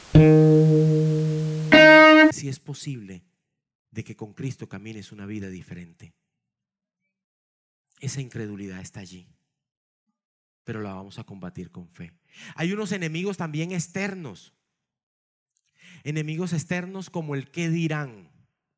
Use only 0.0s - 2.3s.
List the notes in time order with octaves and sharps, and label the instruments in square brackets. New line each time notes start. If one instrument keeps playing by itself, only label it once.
[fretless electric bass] D#3
[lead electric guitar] D#4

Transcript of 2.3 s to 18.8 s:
sí es posible de que con Cristo camines una vida diferente. Esa incredulidad está allí, pero la vamos a combatir con fe. Hay unos enemigos también externos, enemigos externos como el que dirán.